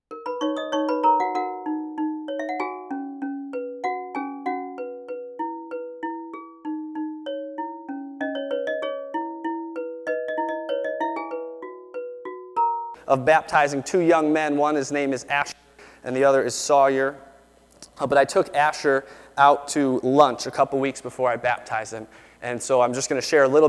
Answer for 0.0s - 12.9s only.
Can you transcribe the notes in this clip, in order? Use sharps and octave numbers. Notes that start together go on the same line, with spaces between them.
A#4
B4 B5
D#4 C#5 C#6
D#5 D#6
D#4 C#5 C#6
B4 B5
A#4 C#5 A#5
F#4 F#5
F#4 A#4 F#5
D#4
D#4
C#5
E5
F#5
F#4 G#4 G#5
C#4
C#4
B4
F#4 F#5
C#4 G#4 G#5
C#4 F#4 F#5
B4
B4
E4
B4
E4
G#4
D#4
D#4
C#5
E4
C#4
C#4 D#5
C#5
B4 C#5
D#5
G#4 C#5
E4
E4
B4
B4 D#5
D#5
E4
D#5
B4 C#5
D#5
E4 E5
G#4 G#5
B4
F#4
B4
F#4
A#4 A#5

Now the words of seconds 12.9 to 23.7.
of baptizing two young men. One, his name is Asher, and the other is Sawyer. Uh, but I took Asher out to lunch a couple weeks before I baptized him. And so I'm just going to share a little